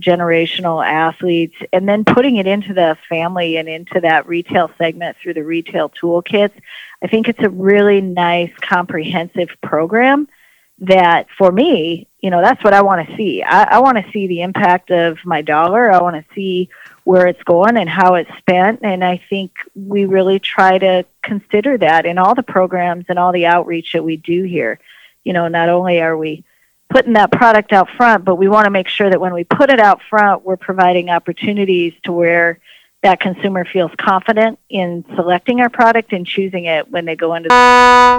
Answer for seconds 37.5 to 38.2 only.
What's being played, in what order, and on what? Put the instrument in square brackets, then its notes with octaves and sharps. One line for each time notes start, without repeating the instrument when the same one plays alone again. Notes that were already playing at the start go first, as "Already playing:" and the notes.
Already playing: [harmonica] B3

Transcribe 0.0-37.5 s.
generational athletes and then putting it into the family and into that retail segment through the retail toolkits. I think it's a really nice comprehensive program that for me, you know, that's what I want to see. I, I want to see the impact of my dollar. I want to see where it's going and how it's spent. And I think we really try to consider that in all the programs and all the outreach that we do here. You know, not only are we putting that product out front, but we want to make sure that when we put it out front, we're providing opportunities to where that consumer feels confident in selecting our product and choosing it when they go into